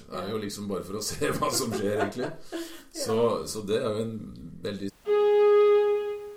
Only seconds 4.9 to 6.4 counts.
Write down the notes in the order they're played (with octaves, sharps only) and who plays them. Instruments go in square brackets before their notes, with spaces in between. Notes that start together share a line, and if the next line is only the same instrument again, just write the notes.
[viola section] G#4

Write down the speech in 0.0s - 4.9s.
er jo liksom bare for å se hva som skjer, egentlig. Så, så det er jo en veldig